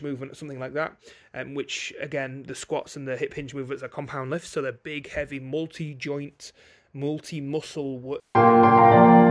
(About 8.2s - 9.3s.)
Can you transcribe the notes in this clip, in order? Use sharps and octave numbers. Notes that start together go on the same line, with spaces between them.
A#2 A#3 G5 C6
A#2 A#3 G5 C6
F5 A#5
A#2 F3 A#3 D5 G5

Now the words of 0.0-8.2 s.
movement or something like that, um, which again, the squats and the hip hinge movements are compound lifts, so they're big, heavy, multi joint, multi muscle